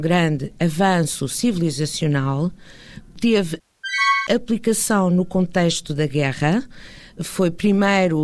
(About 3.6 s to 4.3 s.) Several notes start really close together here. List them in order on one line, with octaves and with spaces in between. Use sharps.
G6 B6 C#7 C#6